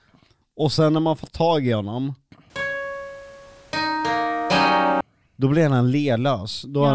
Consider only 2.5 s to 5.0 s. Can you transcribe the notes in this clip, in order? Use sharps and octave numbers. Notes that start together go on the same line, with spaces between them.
C#5
D#4
A#3
F#3 G3 C#4 D#4 D#5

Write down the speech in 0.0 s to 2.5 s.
Och sen när man får tag i honom,